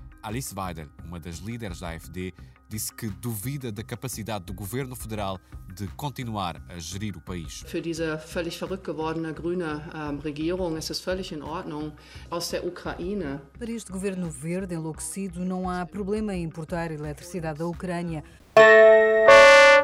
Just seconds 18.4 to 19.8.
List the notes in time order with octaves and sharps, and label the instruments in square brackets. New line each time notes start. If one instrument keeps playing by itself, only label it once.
[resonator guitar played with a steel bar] A3 A4 [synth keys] E5 A#6
[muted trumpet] D4 [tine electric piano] C#5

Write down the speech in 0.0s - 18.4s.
Alice Weidel, uma das líderes da AfD, disse que duvida da capacidade do governo federal de continuar a gerir o país. Für diese völlig verrückt gewordene grüne ähm, Regierung ist es völlig in Ordnung aus der Ukraine. Para este governo verde enlouquecido não há problema em importar eletricidade da Ucrânia